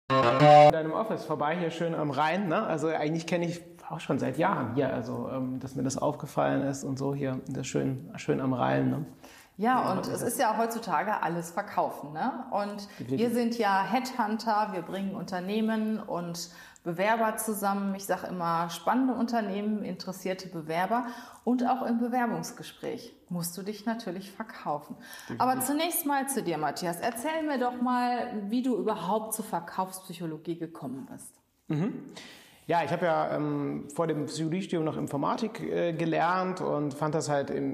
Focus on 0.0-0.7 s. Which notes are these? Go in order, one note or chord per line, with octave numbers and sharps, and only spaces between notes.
C3
A#2
C3
D3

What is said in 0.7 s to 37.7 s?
deinem Office vorbei, hier schön am Rhein. Ne? Also eigentlich kenne ich auch schon seit Jahren hier, also ähm, dass mir das aufgefallen ist und so hier, das schön, schön am Rhein. Ne? Ja, und es ist ja heutzutage alles verkaufen. Ne? Und wir sind ja Headhunter, wir bringen Unternehmen und Bewerber zusammen. Ich sage immer spannende Unternehmen, interessierte Bewerber und auch im Bewerbungsgespräch musst du dich natürlich verkaufen. Aber zunächst mal zu dir, Matthias. Erzähl mir doch mal, wie du überhaupt zur Verkaufspsychologie gekommen bist. Mhm. Ja, ich habe ja ähm, vor dem Psychologiestudium noch Informatik äh, gelernt und fand das halt im,